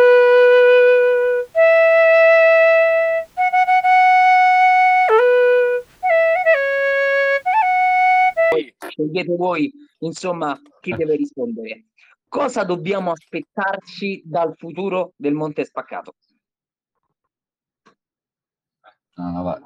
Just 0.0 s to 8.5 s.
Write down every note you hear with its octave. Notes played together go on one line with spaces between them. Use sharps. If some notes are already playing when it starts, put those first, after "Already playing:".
Already playing: B4
E5
F#5
F#5
F#5
F#5
A4
B4
F#5
E5
F#5
E5
C#5
F#5
A5
F#5
E5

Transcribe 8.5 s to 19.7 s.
poi scegliete voi, insomma, chi deve rispondere. Cosa dobbiamo aspettarci dal futuro del Monte Spaccato? No, no, va.